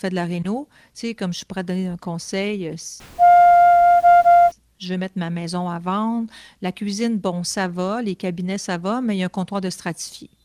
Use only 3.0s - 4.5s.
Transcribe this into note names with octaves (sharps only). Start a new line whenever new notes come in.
F5
F5
F5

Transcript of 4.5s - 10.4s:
je vais mettre ma maison à vendre. La cuisine, bon, ça va. Les cabinets, ça va, mais il y a un comptoir de stratifié.